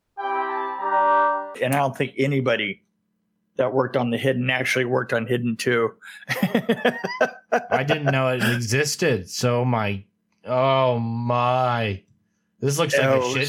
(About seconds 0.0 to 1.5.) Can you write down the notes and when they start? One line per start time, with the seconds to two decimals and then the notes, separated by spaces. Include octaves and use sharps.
0.18 C4 E4 G4 G5
0.49 A5
0.78 G3 D4 G4 A#5